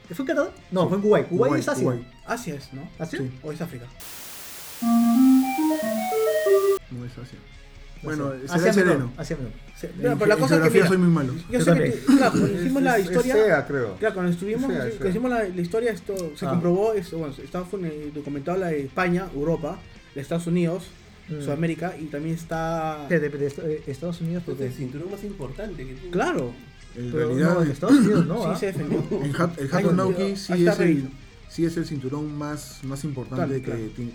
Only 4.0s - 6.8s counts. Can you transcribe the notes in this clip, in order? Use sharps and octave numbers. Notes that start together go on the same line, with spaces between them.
A#3
A#3
C4
G5
D#4
D#5
A3
F#5
A4
D#5
G4
G4